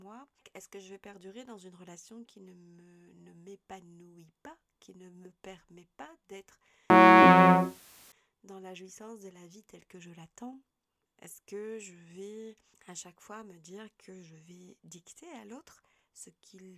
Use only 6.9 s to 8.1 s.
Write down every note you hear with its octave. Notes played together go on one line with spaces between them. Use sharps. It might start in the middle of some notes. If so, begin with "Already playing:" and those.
Already playing: A2 F#3
F2